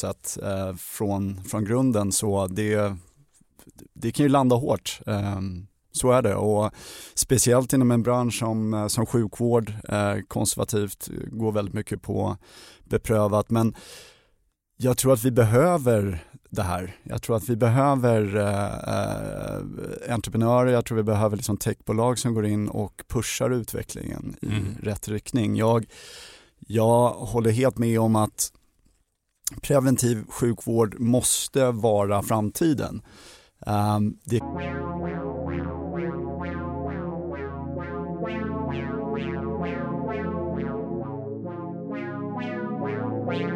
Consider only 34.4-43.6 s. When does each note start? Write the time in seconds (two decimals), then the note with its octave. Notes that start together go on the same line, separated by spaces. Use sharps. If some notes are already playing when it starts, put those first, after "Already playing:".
Already playing: E2 C#3
34.54 F3
35.00 E2
35.46 E2
35.92 C#3
36.38 F3
36.83 E2
37.29 C#3
37.75 F3
38.22 A3
38.67 C#3
39.13 C#3
39.59 F3
40.05 A3
40.51 C#3
40.96 A2
41.43 F3
41.89 G#3
42.35 B3
42.81 A2
43.27 F3